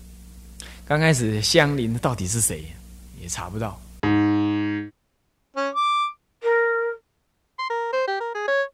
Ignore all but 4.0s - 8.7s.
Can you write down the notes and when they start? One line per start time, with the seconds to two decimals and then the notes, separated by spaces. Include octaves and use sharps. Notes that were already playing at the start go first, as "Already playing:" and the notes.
4.03 G#2
5.57 C#4
5.75 D6
6.42 A#4
7.59 C6
7.70 A#4
7.93 C5
8.08 G4
8.20 A#4
8.35 G#4
8.48 C#5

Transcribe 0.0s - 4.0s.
刚开始相邻到底是谁也查不到